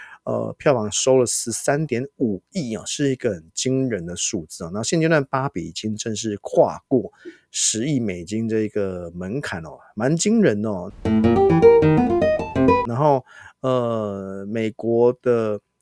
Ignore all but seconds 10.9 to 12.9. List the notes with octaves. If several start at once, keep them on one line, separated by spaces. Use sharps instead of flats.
A2
A#2
G4
E3
A#4
D#3
B3
F4
D#5
A5
C3
B4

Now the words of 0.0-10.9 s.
呃，票房收了十三点五亿啊，是一个很惊人的数字啊。那现阶段，芭比已经正式跨过十亿美金这一个门槛哦，蛮惊人哦。